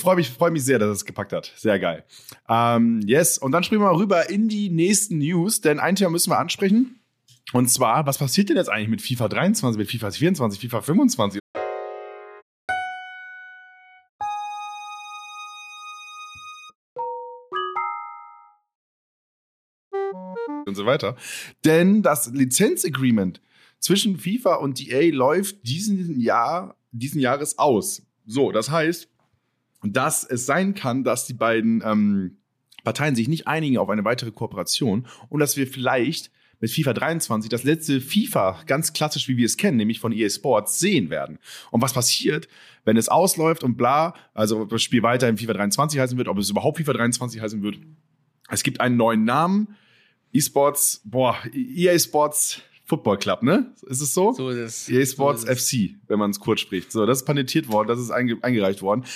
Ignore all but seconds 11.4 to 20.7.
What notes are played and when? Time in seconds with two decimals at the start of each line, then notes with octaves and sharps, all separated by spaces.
11.55 F#4 G#4 A#4 C5 C#5 D#5
12.69 F#5
14.21 G#5 D#6
16.96 B4 A#5
17.52 F#4 D6 D#6 G#6 F#7
17.76 G#5 A#5 D#6 E6 C7
19.93 G4
20.13 F#3
20.35 A#4
20.48 D4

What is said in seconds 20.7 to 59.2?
und so weiter? Denn das Lizenzagreement zwischen FIFA und EA läuft diesen Jahr, diesen Jahres aus. So, das heißt, dass es sein kann, dass die beiden ähm, Parteien sich nicht einigen auf eine weitere Kooperation und dass wir vielleicht mit FIFA 23 das letzte FIFA ganz klassisch, wie wir es kennen, nämlich von EA Sports, sehen werden. Und was passiert, wenn es ausläuft und bla, also ob das Spiel weiter in FIFA 23 heißen wird, ob es überhaupt FIFA 23 heißen wird. Es gibt einen neuen Namen. E-Sports, boah, EA Sports Football Club, ne? Ist es so? So ist es. EA Sports so FC, wenn man es kurz spricht. So, das ist patentiert worden, das ist einge eingereicht worden.